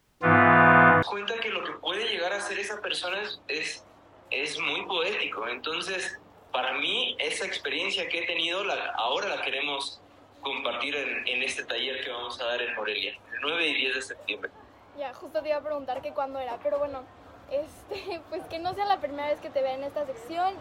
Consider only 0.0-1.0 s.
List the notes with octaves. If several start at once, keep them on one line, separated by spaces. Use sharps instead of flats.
G#2 E3 B3 F4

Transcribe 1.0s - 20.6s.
cuenta que lo que puede llegar a ser esa persona es muy poético. Entonces, para mí, esa experiencia que he tenido, la, ahora la queremos compartir en, en, este taller que vamos a dar en Morelia, el 9 y 10 de septiembre. Ya, justo te iba a preguntar que cuándo era, pero bueno, este, pues que no sea la primera vez que te vea en esta sección